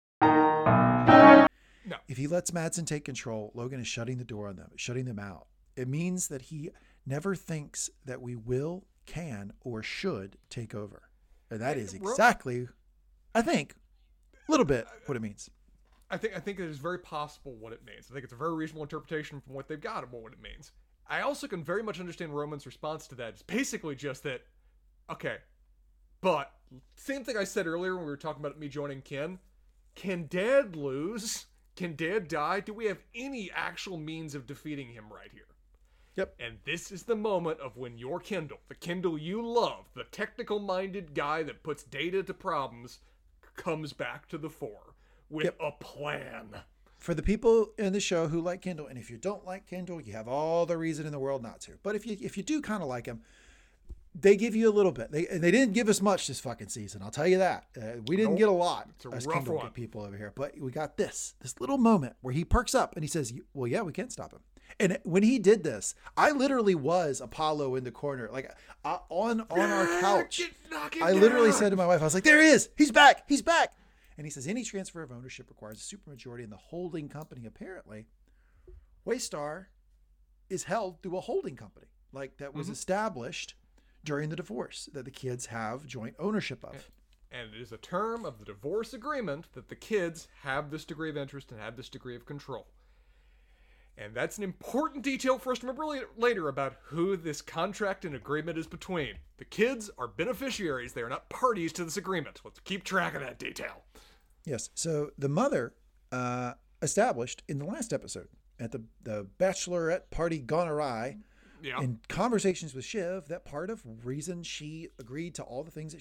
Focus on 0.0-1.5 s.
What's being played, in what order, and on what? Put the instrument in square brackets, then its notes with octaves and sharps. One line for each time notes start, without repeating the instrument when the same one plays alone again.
[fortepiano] D#3 A#5
B1
[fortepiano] C2 G5 E6 [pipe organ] C#4 [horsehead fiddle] D#4